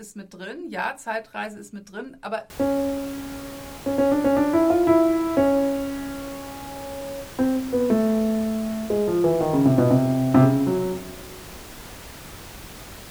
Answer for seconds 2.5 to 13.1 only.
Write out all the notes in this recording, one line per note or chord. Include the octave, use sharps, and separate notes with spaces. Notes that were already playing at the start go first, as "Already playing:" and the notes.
C#4
C#4
C#4
D4
C#4
D4
E4
F4
E4
C#4
C4
B3
A3
G#3
F3
E3
D#3
C#3
C3
B2
C3
C3
C#3
F#3